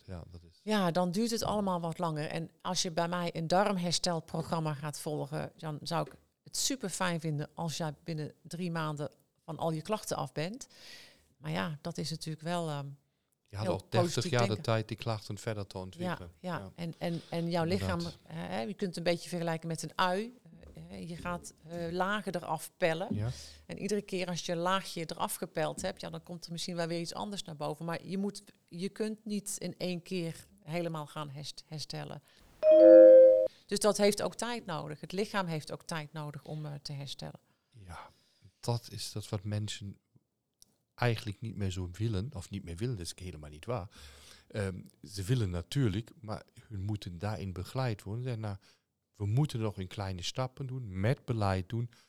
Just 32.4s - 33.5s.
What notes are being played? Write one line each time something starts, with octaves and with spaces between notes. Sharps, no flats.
D#5
E4
C5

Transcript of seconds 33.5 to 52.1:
Dus dat heeft ook tijd nodig. Het lichaam heeft ook tijd nodig om eh, te herstellen. ja, dat is dat wat mensen eigenlijk niet meer zo willen. Of niet meer willen, dat is helemaal niet waar. Ehm, ze willen natuurlijk, maar hun moeten daarin begeleid worden. Zeggen, nou, we moeten nog in kleine stappen doen, met beleid doen